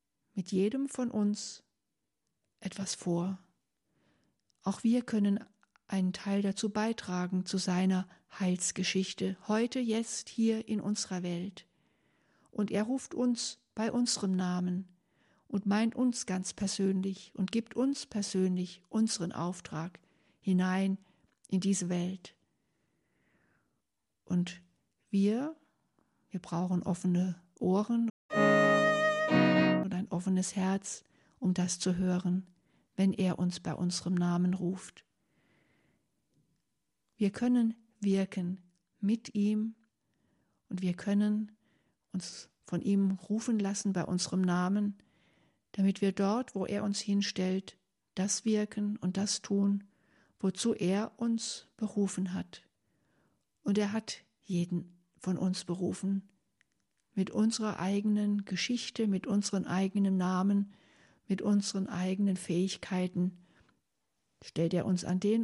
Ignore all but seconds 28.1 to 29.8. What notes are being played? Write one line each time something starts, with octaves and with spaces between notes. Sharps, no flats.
D#3 G#3 C#4 D#5
C#3 F#3 B3 D#4